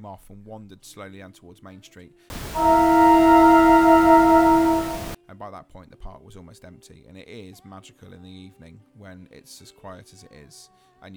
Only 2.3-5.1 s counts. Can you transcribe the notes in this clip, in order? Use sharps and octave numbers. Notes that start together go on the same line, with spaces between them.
E4 E5 F5 A#5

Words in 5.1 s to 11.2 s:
And by that point, the park was almost empty. And it is magical in the evening when it's as quiet as it is, and